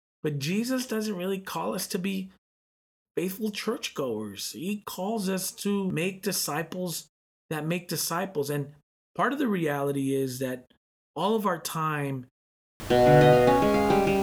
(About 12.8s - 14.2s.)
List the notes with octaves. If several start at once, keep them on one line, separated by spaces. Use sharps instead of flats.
B2
D3
D#5
F5
C#4
G#3
F5
G3
G3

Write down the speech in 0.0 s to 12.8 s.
But Jesus doesn't really call us to be faithful churchgoers. He calls us to make disciples that make disciples. And part of the reality is that all of our time,